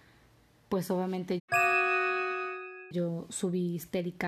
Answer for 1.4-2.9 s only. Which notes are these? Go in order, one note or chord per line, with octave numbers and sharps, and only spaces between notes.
F#4 F5 D6 D#6 G#6 D#7 E7